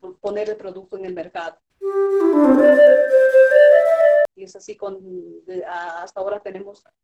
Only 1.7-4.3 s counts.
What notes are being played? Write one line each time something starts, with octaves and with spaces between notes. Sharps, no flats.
G4
G4
E4
D4
C4
C5
D5
D5
C5
C5
C5
D5
E5
E5
D5